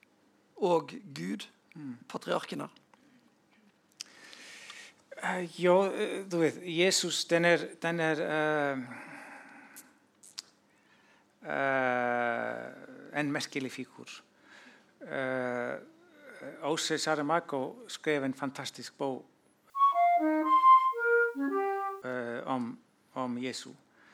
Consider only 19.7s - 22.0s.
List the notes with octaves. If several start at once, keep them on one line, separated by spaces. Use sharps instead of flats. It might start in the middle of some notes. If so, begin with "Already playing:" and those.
C#6
F5
D#4
C6
A#4
C#4
G4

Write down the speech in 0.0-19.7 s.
og Gud, mm. patriarkene? Uh, ja, du vet, Jesus, den er, den er uh, uh, en merkelig figur. Uh, Åse Saramago skrev en fantastisk bok